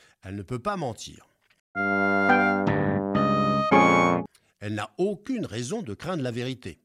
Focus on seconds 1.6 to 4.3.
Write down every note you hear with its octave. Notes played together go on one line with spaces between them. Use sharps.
G2 F5
B3 G5
D1 G1 G#2
C#2 D#5
F2 A#2 G#3 C#4 G#4 C#6